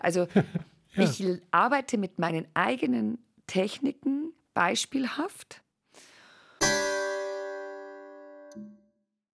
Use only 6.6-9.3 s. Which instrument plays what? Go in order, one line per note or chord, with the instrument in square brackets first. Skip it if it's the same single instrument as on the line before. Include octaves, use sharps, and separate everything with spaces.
[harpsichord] D4 G4 C#5 G5 G#5 B5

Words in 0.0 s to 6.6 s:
Also ja. ich arbeite mit meinen eigenen Techniken beispielhaft